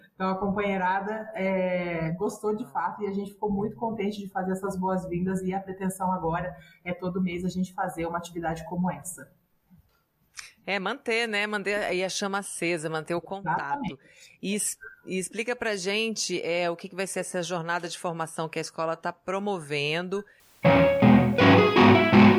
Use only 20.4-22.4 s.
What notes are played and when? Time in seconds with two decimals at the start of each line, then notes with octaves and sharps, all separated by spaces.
20.65 E2 E3 C#4 C#5
21.02 E2 B2 G#3
21.38 G#2 F#3 C#4 E4 B4
21.58 G#4
21.76 G#2 E3 B3 E4 F#4
21.90 F#4
21.95 E4
22.12 G#2 G#3 B3 E4 F#4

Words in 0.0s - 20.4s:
Então a companheirada é, gostou de fato e a gente ficou muito contente de fazer essas boas-vindas e a pretensão agora é todo mês a gente fazer uma atividade como essa. É, manter, né? Manter aí a chama acesa, manter o contato. E, e, explica pra gente é, o que, que vai ser essa jornada de formação que a escola está promovendo